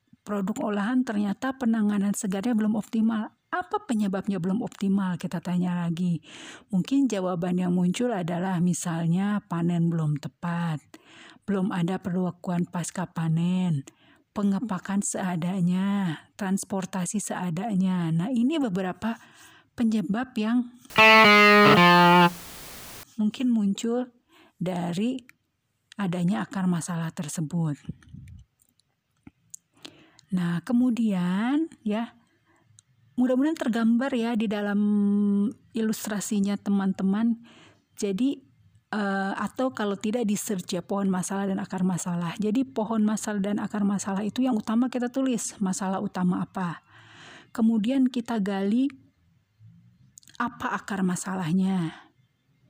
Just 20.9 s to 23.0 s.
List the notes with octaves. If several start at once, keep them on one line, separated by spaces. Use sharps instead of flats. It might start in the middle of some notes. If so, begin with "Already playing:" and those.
A3
G#3
D3
F3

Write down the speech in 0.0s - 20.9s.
produk olahan ternyata penanganan segarnya belum optimal. Apa penyebabnya belum optimal? Kita tanya lagi. Mungkin jawaban yang muncul adalah misalnya panen belum tepat, belum ada perlakuan pasca panen, pengepakan seadanya, transportasi seadanya. Nah, ini beberapa penyebab yang